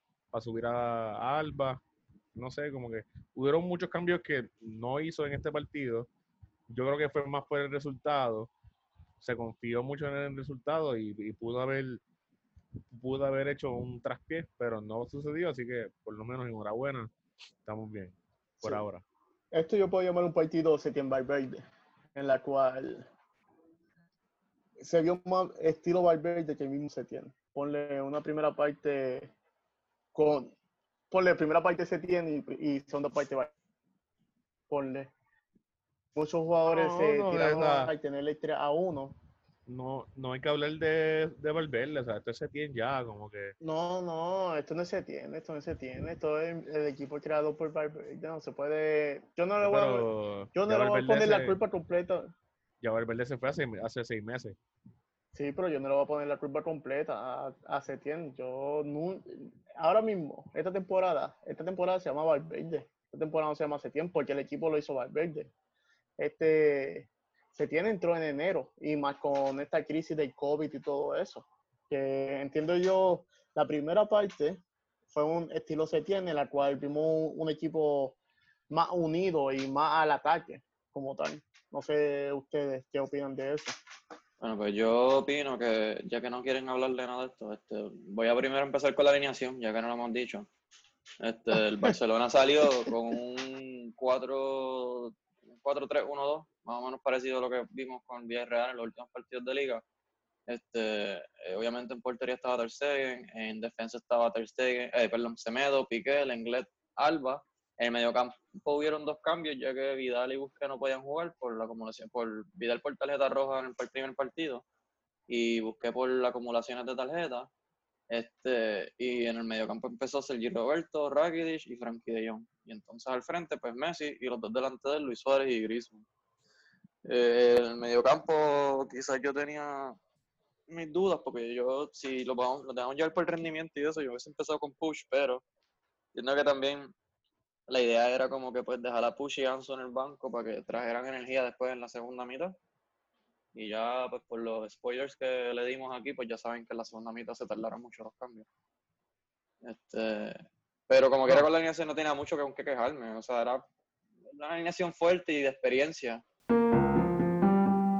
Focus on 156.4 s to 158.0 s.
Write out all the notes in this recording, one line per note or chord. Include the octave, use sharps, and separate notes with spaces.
A#3
C#2
F3
F3
G3
G3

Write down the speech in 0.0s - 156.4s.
para subir a Alba. No sé, como que hubieron muchos cambios que no hizo en este partido. Yo creo que fue más por el resultado. Se confió mucho en el resultado y, y pudo haber pudo haber hecho un traspié, pero no sucedió, así que por lo menos enhorabuena, estamos bien por Sí. ahora. Esto yo puedo llamar un partido Setién Valverde, en la cual se vio más estilo Valverde que el mismo Setién. Ponle una primera parte con. Ponle primera parte Setién y, y segunda parte Valverde. Ponle. Muchos jugadores No, se no, tiraron tenerle 3 a 1. No, no hay que hablar de, de Valverde, o sea, esto se tiene ya, como que No, no, esto no se tiene, esto no se tiene, esto es el equipo creado por Valverde, no se puede, yo no le voy a, yo no le voy a poner la se- culpa completa, ya Valverde se fue hace, hace seis meses. Sí, pero yo no le voy a poner la culpa completa a, a Setién, yo no, ahora mismo, esta temporada, esta temporada se llama Valverde, esta temporada no se llama Setién porque el equipo lo hizo Valverde, este, Setién entró en enero y más con esta crisis del COVID y todo eso, que entiendo yo, la primera parte fue un estilo Setién en la cual vimos un equipo más unido y más al ataque como tal. No sé ustedes qué opinan de eso. Bueno, pues yo opino que ya que no quieren hablar de nada de esto, este, voy a primero empezar con la alineación, ya que no lo hemos dicho. Este, el Barcelona salió con un 4 4-3-1-2, más o menos parecido a lo que vimos con Villarreal en los últimos partidos de liga. Este, eh, obviamente en portería estaba Ter Stegen, en defensa estaba Ter Stegen, eh, perdón, Semedo, Piqué, Lenglet, Alba. En el mediocampo hubieron dos cambios, ya que Vidal y Busquets no podían jugar por la acumulación, por Vidal por tarjeta roja en el primer partido y busqué por las acumulaciones de tarjetas. Este, y en el mediocampo empezó Sergi Roberto, Rakitic y Frankie de Jong. Y entonces al frente, pues Messi y los dos delante de él, Luis Suárez y Griezmann. Eh, el mediocampo quizás yo tenía mis dudas, porque yo, si lo, vamos, lo tenemos llevar por el rendimiento y eso, yo hubiese empezado con Push, pero entiendo que también la idea era como que pues dejar a Push y Anso en el banco para que trajeran energía después en la segunda mitad. Y ya, pues por los spoilers que le dimos aquí, pues ya saben que en la segunda mitad se tardaron mucho los cambios. Este, pero como que era con la alineación no tenía mucho que, que quejarme. O sea, era una alineación fuerte y de experiencia